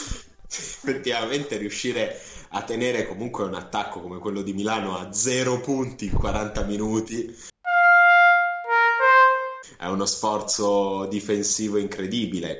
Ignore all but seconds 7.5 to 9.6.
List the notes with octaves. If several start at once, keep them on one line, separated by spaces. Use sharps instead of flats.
F5
A#4
C5